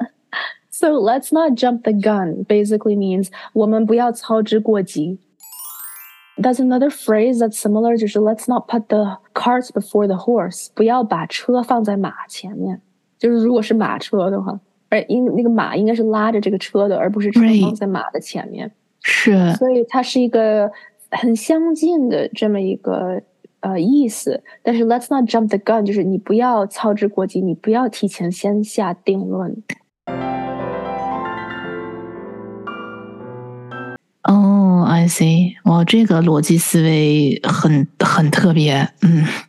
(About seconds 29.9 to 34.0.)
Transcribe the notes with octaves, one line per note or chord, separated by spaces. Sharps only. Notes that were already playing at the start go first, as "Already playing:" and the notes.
C2 C3 F3 C4 D5 F5
E5 G5
D5 F5
C5
C2 C3 F3 C4 B4 D5
C5 E5
E5 G5
G5 B5
A2 F3 A3 A5 C6
F6 A6
G6 B6
F6 A6
A2 F3 A3
A2 G3 B3
A2 G3 B3 D6 F6
B2 B3
B2 B3 E6 G6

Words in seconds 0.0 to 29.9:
So let's not jump the gun. Basically means 我们不要操之过急。That's another phrase that's similar. 就是 let's not put the cart before the horse. 不要把车放在马前面。就是如果是马车的话，而应那个马应该是拉着这个车的，而不是车放在马的前面。是。所以它是一个很相近的这么一个。呃意思，但是 let's not jump the gun，就是你不要操之过急，你不要提前先下定论。